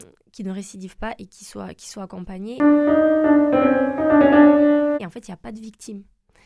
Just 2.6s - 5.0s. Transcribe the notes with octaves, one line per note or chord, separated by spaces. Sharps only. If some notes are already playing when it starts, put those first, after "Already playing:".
Already playing: D4
D#4
D4
C4
C#4
D#4
D4
C#4
D4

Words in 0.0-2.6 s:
qui ne récidive pas et qui soit, qui soit accompagné.